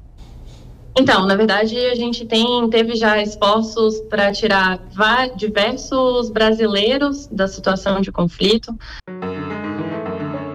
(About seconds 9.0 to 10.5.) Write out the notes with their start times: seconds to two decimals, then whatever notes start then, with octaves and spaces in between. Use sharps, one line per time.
9.08 F#3
9.22 F#2
9.36 D3
9.50 G#3
9.64 G#2
9.79 E3
9.92 A3
10.06 F#2
10.20 D3
10.34 C#4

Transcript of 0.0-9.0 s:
Então, na verdade, a gente tem, teve já esforços para tirar diversos brasileiros da situação de conflito.